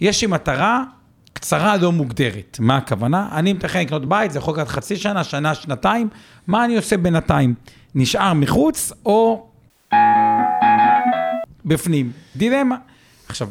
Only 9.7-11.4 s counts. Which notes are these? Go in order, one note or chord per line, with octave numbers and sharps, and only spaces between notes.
A2 G#5
A2
B3
A2 G#5
G#5
B3
F#5
B3
E5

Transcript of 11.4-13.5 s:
בפנים? דילמה. עכשיו,